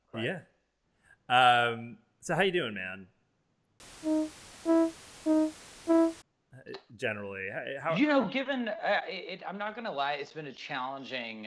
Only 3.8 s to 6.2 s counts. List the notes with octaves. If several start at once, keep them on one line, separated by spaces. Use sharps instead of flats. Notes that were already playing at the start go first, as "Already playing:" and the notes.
D#4
E4
D#4
E4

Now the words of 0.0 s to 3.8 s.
right? yeah. Um. So how you doing, man?